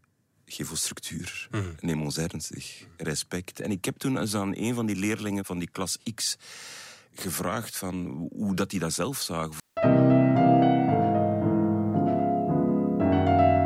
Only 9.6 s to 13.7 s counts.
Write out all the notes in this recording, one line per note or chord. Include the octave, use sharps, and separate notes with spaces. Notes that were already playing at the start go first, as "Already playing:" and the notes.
E5
C3 E3 G3 A#3 D#5
E5
C3 E3 G3 A#3 F5
F#5
G#2 E3 A3 F5
D#5
G#2 E3 A3
C#3 F3 G#3 B3 F5
E5
F5
C#3 F3 G#3 B3
F#2 D#3 G3 A#3 E5
F#5
F5
E5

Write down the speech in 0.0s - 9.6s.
Geef ons structuur. Neem ons ernstig. Respect. En ik heb toen eens aan een van die leerlingen van die klas X gevraagd van hoe dat die dat zelf zagen.